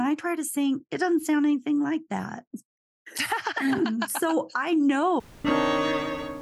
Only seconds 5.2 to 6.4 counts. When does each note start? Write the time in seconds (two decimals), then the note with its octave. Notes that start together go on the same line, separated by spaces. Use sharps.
5.45 D#3 C4 D4 C#5